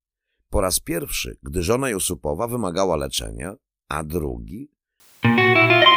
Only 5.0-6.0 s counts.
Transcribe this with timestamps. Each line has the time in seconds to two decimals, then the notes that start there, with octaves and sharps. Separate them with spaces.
5.24 A#2
5.38 F#4
5.56 E4
5.70 F4
5.82 D#5 C6